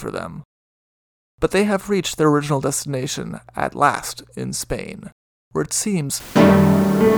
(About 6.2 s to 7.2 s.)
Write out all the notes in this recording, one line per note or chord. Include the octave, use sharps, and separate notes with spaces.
F#2 D#3 G3 A3
A3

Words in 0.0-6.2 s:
for them. But they have reached their original destination at last in Spain, where it seems